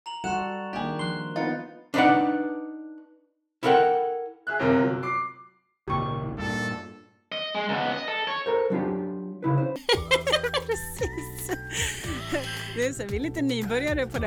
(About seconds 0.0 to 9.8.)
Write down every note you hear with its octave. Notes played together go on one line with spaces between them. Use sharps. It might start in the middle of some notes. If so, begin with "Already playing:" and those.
A#5 F7 F#7
G3 F#4 A4 F#5 C6 F#6 E7
D#3 A#3 D4 G4 G#4
F3 C6 F#6 G7
B3 D#4 F4 A6 C#7
D4 D#4 B4 D5 F#5
E4 A4 A#4 D5 F#5 G5
G#4 E5 F#6
G1 C3 A#4
F#3
D6 C7
G#1 C#2 A#2 G4 C#6
G2 A#2 A4
D#5
G#3
C#2 B3
D#5
A4
C#5
A4 A#4 C5
F#3 D4 F4 G4
C#3 E4 B4
C5